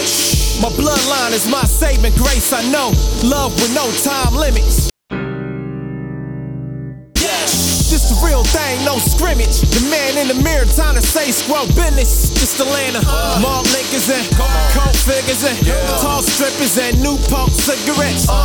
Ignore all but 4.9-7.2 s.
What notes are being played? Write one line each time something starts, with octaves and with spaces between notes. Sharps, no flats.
C2 C3 D#3 F#3 G3